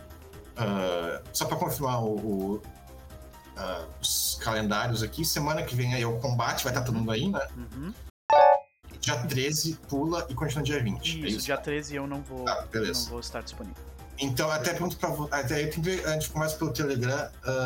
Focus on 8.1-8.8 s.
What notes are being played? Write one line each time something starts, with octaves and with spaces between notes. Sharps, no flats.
C#5 D5 F#5 G#5 A5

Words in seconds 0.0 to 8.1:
ah, só pra confirmar o, o, ah, os calendários aqui, semana que vem aí é o combate, vai estar todo mundo aí, né? Uhum.